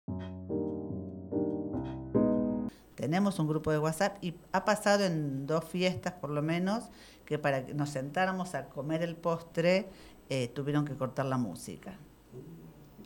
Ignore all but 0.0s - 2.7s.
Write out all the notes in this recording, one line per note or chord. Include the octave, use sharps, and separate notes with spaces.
F#2
D#3 G3 A#3 D4
F#2
D#3 G3 A#3 D4
C2
B2 G#3 B3 D#4